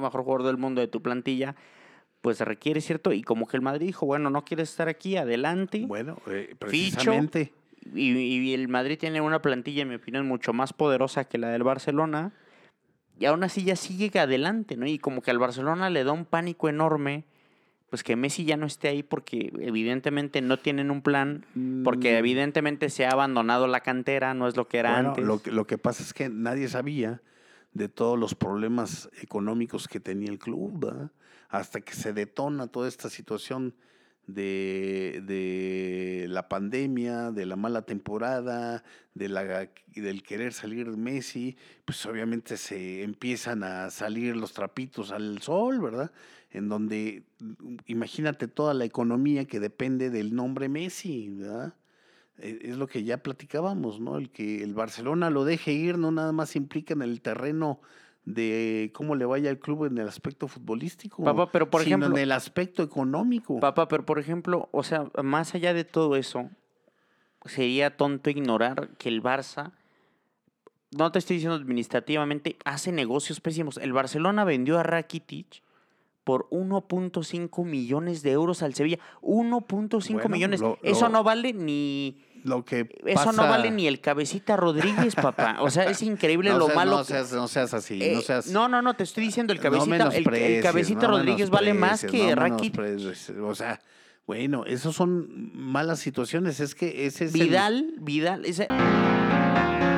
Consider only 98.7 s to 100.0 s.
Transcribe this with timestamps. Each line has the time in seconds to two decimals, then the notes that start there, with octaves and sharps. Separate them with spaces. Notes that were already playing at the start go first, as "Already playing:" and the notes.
Already playing: C2 C4
98.79 A#2 F3
98.86 G#3
98.95 A#3
99.04 C2 C4
99.30 A#2 F3 C#4
99.55 D#2 F4
99.81 F3 C#4